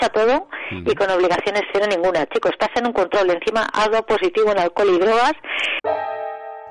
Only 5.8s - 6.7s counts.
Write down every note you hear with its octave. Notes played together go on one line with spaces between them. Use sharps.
A4 D#5 E5 G5 G#5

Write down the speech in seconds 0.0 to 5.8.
a todo y con obligaciones cero ninguna. Chicos, estás en un control, encima algo positivo en alcohol y drogas